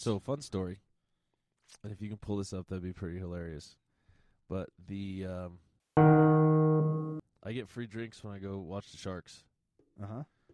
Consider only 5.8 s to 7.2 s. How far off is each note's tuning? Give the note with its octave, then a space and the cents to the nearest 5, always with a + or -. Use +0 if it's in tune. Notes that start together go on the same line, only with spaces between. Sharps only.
D#3 +0 F#5 +0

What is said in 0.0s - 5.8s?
So fun story. And if you can pull this up, that'd be pretty hilarious. But the um,